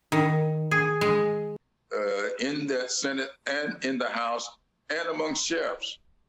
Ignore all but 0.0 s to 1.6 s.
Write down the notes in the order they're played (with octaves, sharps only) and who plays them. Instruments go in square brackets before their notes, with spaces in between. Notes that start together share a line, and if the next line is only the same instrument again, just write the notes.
[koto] D#3
G#4
G#3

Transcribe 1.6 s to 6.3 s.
uh, in the Senate and in the House and among sheriffs